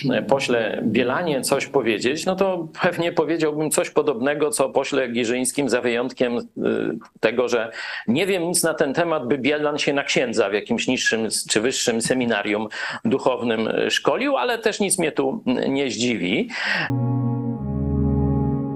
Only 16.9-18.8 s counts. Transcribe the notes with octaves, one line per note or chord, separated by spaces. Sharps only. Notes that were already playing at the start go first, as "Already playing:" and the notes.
Already playing: B2 A#3 C#4
D#2 C#3 G#3 C#4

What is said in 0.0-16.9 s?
pośle Bielanie coś powiedzieć, no to pewnie powiedziałbym coś podobnego, co pośle Giżyńskim, za wyjątkiem y, tego, że nie wiem nic na ten temat, by Bielan się na księdza w jakimś niższym czy wyższym seminarium duchownym szkolił, ale też nic mnie tu nie zdziwi.